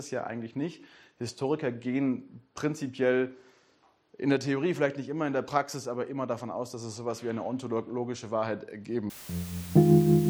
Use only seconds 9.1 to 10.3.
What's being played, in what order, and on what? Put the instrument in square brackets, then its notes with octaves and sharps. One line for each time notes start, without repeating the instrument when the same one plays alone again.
[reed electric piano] F2
D#3 G#3 F4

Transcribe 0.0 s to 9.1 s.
es ja eigentlich nicht. Historiker gehen prinzipiell in der Theorie vielleicht nicht immer, in der Praxis aber immer davon aus, dass es sowas wie eine ontologische Wahrheit geben